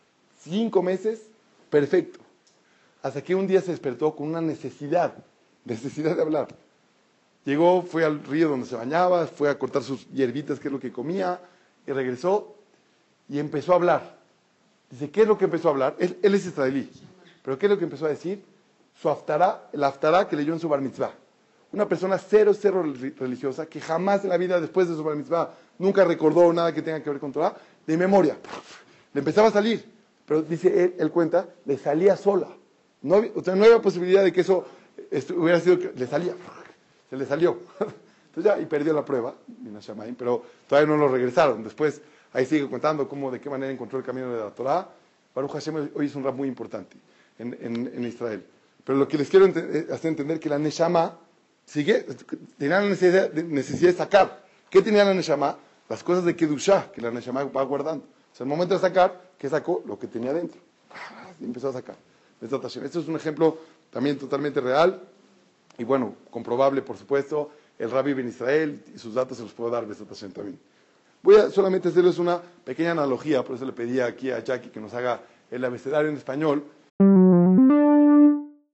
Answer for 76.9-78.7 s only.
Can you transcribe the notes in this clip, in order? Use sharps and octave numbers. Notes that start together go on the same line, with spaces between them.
G3
F#3
F3
F#3
C4
D4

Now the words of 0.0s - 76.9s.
Cinco meses, perfecto. Hasta que un día se despertó con una necesidad, necesidad de hablar. Llegó, fue al río donde se bañaba, fue a cortar sus hierbitas, que es lo que comía, y regresó y empezó a hablar. Dice, ¿qué es lo que empezó a hablar? Él, es israelí. Pero ¿qué es lo que empezó a decir? Su aftará, el aftará que leyó en su bar mitzvah. Una persona cero, cero religiosa, que jamás en la vida después de su bar mitzvah nunca recordó nada que tenga que ver con Torah, de memoria. Le empezaba a salir. Pero dice él, él cuenta, le salía sola. No había, o sea, no posibilidad de que eso hubiera sido, le salía. Se le salió. Entonces ya, y perdió la prueba, pero todavía no lo regresaron. Después Ahí sigue contando cómo, de qué manera encontró el camino de la Torah. Baruch Hashem hoy es un rap muy importante en, Israel. Pero lo que les quiero eh, hacer entender que la Neshama sigue, tenía la necesidad de, sacar. ¿Qué tenía la Neshama? Las cosas de Kedushah, que la Neshama va guardando. O sea, el momento de sacar, ¿qué sacó? Lo que tenía dentro. Y empezó a sacar. Esto es un ejemplo también totalmente real y bueno, comprobable, por supuesto. El rabbi en Israel y sus datos se los puedo dar, Besat también. Voy a solamente hacerles una pequeña analogía, por eso le pedí aquí a Jackie que nos haga el abecedario en español.